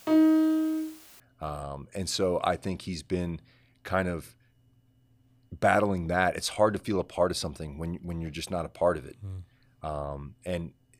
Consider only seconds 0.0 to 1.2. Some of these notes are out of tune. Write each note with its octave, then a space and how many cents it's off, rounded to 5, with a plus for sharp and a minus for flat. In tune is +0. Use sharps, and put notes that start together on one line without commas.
D#4 +20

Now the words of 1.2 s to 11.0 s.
Um, and so I think he's been kind of battling that. It's hard to feel a part of something when when you're just not a part of it. Um, and